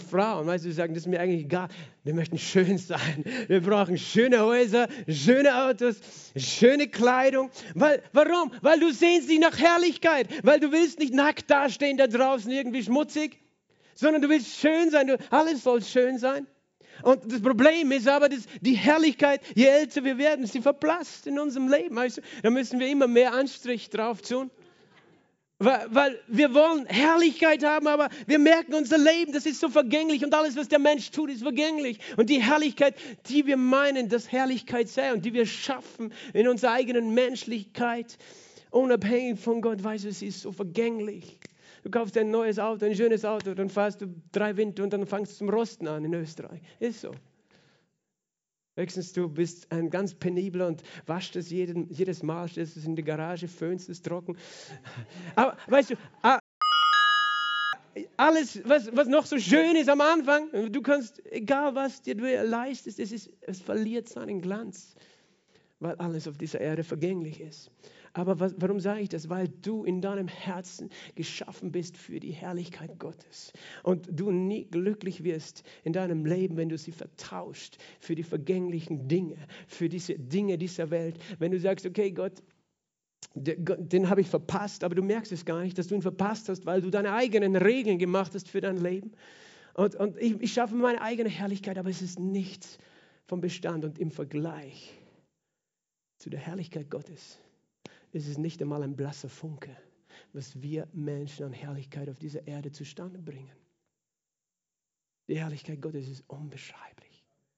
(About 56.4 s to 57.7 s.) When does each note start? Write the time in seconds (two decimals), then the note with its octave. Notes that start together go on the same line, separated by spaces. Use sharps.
56.61 D#6
56.72 F6
56.83 D#6
56.93 G#6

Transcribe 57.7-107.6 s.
alles, was, was noch so schön ist am Anfang, du kannst, egal was dir du leistest, es, ist, es verliert seinen Glanz, weil alles auf dieser Erde vergänglich ist. Aber was, warum sage ich das? Weil du in deinem Herzen geschaffen bist für die Herrlichkeit Gottes. Und du nie glücklich wirst in deinem Leben, wenn du sie vertauscht für die vergänglichen Dinge, für diese Dinge dieser Welt. Wenn du sagst, okay, Gott, den habe ich verpasst, aber du merkst es gar nicht, dass du ihn verpasst hast, weil du deine eigenen Regeln gemacht hast für dein Leben. Und, und ich, ich schaffe meine eigene Herrlichkeit, aber es ist nichts vom Bestand und im Vergleich zu der Herrlichkeit Gottes ist es nicht einmal ein blasser Funke, was wir Menschen an Herrlichkeit auf dieser Erde zustande bringen. Die Herrlichkeit Gottes ist unbeschreiblich.